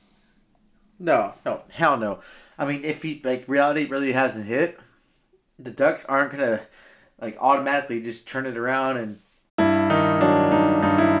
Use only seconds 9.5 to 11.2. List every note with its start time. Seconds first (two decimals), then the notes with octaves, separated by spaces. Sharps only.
9.58 G2 E4
9.90 D#3 D#4
10.21 F#3 D4
10.52 G2 D#4
10.82 G2 D#4
10.98 E4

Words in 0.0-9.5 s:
No, no, hell no. I mean, if he like reality really hasn't hit, the Ducks aren't gonna like automatically just turn it around and